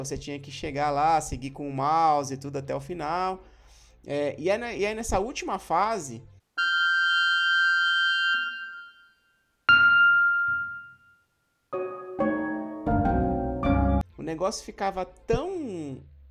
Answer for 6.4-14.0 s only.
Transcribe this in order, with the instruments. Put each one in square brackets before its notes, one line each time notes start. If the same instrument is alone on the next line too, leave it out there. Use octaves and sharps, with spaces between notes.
[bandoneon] F6 G6
[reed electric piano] F6
[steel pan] F#4 C#5 D#6
[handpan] A3 D#4 [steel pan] C#5 G5
[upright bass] D2 G2 [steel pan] D4 A#4 F5
[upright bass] B1 D4 [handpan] F#3 C4 [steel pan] G5
[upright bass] C#2 G2 [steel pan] C#4 F5 D6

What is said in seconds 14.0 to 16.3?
o negócio ficava tão,